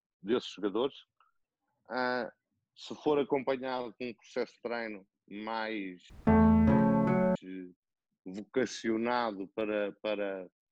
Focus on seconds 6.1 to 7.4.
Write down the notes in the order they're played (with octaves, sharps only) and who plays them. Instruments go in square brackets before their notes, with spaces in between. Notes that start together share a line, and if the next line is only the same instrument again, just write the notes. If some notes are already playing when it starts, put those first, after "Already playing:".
[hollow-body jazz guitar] E2 [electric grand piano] A3
[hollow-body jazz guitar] C#3 F3
F#3